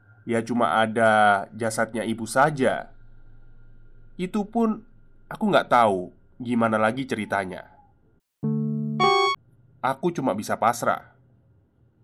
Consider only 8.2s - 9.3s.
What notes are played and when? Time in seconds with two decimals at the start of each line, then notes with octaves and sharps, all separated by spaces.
8.43 D3 A3
9.00 F#4 G4 C#6